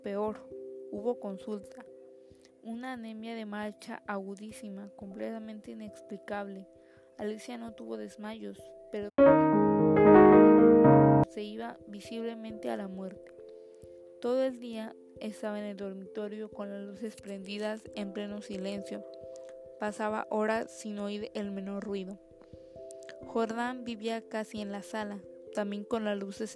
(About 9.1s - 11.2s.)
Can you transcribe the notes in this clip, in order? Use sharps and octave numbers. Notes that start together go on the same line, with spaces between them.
C#4
D#3 D#4
G#3
D#3
G#4
G#3 D#4
F#4
A#3 D#4
A#3
C#3 D#4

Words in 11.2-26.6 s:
se iba visiblemente a la muerte. Todo el día estaba en el dormitorio con las luces prendidas en pleno silencio. Pasaba horas sin oír el menor ruido. Jordán vivía casi en la sala, también con las luces